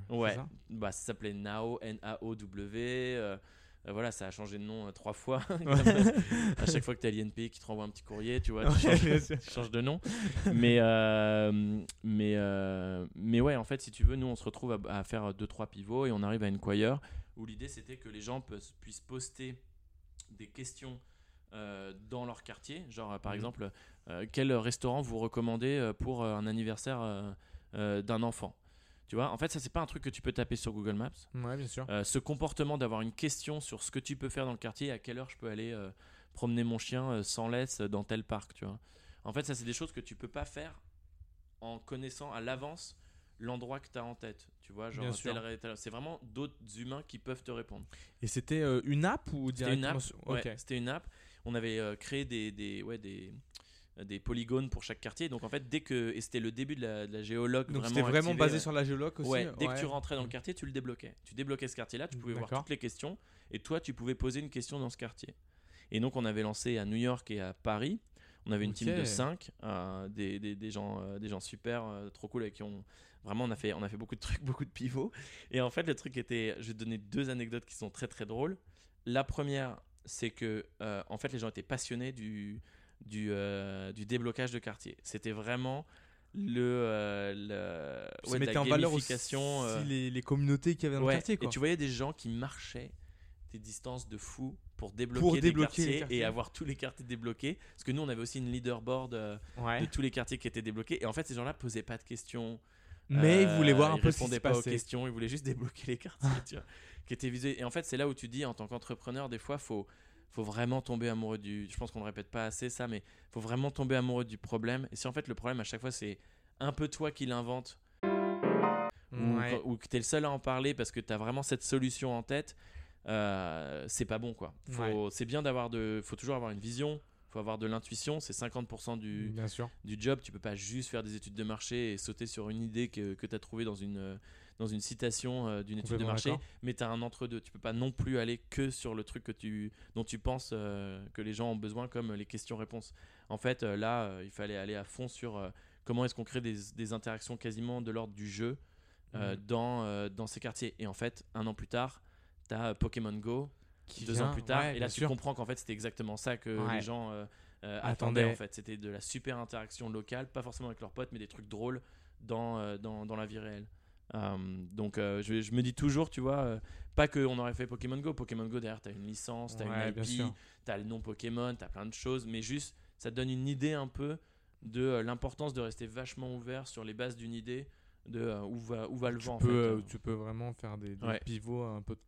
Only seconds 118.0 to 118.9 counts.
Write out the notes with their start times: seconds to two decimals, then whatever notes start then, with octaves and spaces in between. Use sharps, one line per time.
118.03 G3 E4 F4
118.43 C#3 F3 G3 A3 A#3 D#4
118.62 D5 F5 F#5 A#5 C6 D#6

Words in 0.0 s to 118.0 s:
Ouais. ça? Bah, ça s'appelait Nao, N-A-O-W. euh, euh, voilà, ça a changé de nom euh, trois fois. à chaque fois que tu as l'INP qui te renvoie un petit courrier, tu vois, tu, Ouais, changes, tu de nom. mais, euh, mais, euh, mais ouais, en fait, si tu veux, nous, on se retrouve à, à faire deux, trois pivots et on arrive à Enquire où l'idée c'était que les gens puissent poster des questions euh, dans leur quartier. Genre, euh, par Mhm. exemple, euh, quel restaurant vous recommandez euh, pour euh, un anniversaire euh, euh, d'un enfant? Tu vois, en fait, ça, c'est pas un truc que tu peux taper sur Google Maps. Ouais, bien sûr. Euh, ce comportement d'avoir une question sur ce que tu peux faire dans le quartier, à quelle heure je peux aller euh, promener mon chien euh, sans laisse dans tel parc, tu vois. En fait, ça, c'est des choses que tu peux pas faire en connaissant à l'avance l'endroit que tu as en tête, tu vois, genre c'est vraiment d'autres humains qui peuvent te répondre. Et c'était une app ou C'était une directement app. ouais, c'était une app. On avait créé des, des, ouais, des, des polygones pour chaque quartier. Donc en fait, dès que et c'était le début de la, de la géologue, Donc c'était vraiment basé sur la géologue aussi. Ouais, dès que tu rentrais dans le quartier, tu le débloquais. Tu débloquais ce quartier-là, tu pouvais voir toutes les questions, et toi, tu pouvais poser une question dans ce quartier. Et donc, on avait lancé à New York et à Paris. On avait une team Ok. de 5, des, des, des gens, euh, des gens super, euh, trop cool, avec qui on. Vraiment, on a, fait, on a fait beaucoup de trucs, beaucoup de pivots. Et en fait, le truc était. Je vais te donner deux anecdotes qui sont très très drôles. La première, c'est que, euh, en fait, les gens étaient passionnés du, du, euh, du déblocage de quartier. C'était vraiment le. euh, le ouais, la en valeur aussi euh, les, les communautés qu'il y avait dans Ouais, le quartier. Quoi. Et tu voyais des gens qui marchaient des distances de fou pour débloquer, Pour les quartiers et avoir tous les quartiers débloqués. Parce que nous, on avait aussi une leaderboard euh, Ouais. de tous les quartiers qui étaient débloqués. Et en fait, ces gens-là posaient pas de questions. Mais ils voulaient voir un ils peu ce qui se répondaient pas aux questions, ils voulaient juste débloquer les quartiers, tu vois, qui étaient visés. Et en fait, c'est là où tu dis, en tant qu'entrepreneur, des fois, faut faut vraiment tomber amoureux du. Je pense qu'on ne répète pas assez ça, mais faut vraiment tomber amoureux du problème. Et si en fait le problème à chaque fois c'est un peu toi qui l'invente